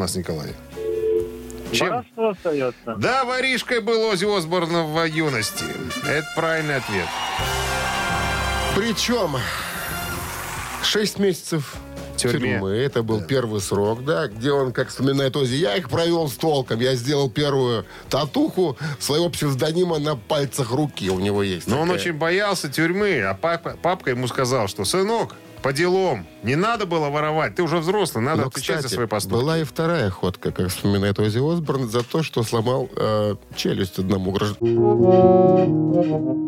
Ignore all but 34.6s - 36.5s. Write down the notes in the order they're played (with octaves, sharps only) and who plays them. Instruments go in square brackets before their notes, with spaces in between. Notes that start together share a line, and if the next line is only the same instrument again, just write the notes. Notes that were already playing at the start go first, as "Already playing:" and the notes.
Already playing: [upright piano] A#2
[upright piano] A#2 [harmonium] G#3
[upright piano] A#2 [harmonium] F#3
[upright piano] A#2
D#3
D#3
[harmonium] F3 [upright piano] D#4
[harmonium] D#3
[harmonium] A#2 [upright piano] D#4
[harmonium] C3